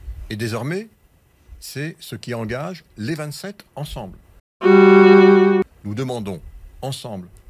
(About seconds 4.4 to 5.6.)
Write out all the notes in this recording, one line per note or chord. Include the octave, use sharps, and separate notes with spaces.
G3 F#4